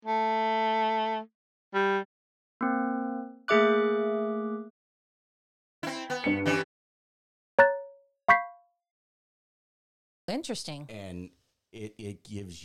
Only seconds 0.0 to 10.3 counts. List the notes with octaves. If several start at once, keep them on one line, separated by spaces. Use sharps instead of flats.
A3
G3
A#3 C4
A3 A#3 G#4 E5 D6 F#6
C4 E4
B3
G2 C#7
E3 G3 C#4
C#5 A#5 F#6 A6
F5 B5 C#6 G6 B6 C7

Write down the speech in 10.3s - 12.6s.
interesting And it, it gives